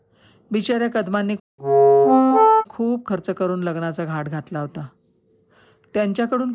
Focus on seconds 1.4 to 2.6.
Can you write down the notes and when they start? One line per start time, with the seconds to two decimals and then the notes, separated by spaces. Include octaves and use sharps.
1.61 C#3
2.06 C4
2.34 A4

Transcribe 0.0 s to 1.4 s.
बिचाऱ्या कदमांनी